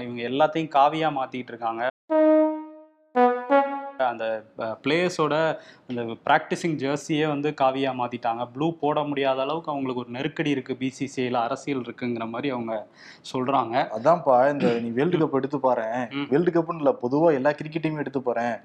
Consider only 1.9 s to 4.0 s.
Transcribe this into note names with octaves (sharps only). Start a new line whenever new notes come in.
D#4
B3
C#4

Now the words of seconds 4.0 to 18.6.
அந்த பிளேயர்ஸோட அந்த ப்ராக்டிசிங் ஜெர்சியே வந்து காவியா மாத்திட்டாங்க. ப்ளூ போட முடியாத அளவுக்கு அவங்களுக்கு ஒரு நெருக்கடி இருக்கு. பிசிசிஐல அரசியல் இருக்குங்கிற மாதிரி அவங்க சொல்றாங்க. அதான்ப்பா இந்த நீ வேர்ல்டு கப் எடுத்து பாரு. வேர்ல்டு கப்னு இல்ல பொதுவா எல்லா கிரிக்கெட் டீமும் எடுத்து பாறேன்.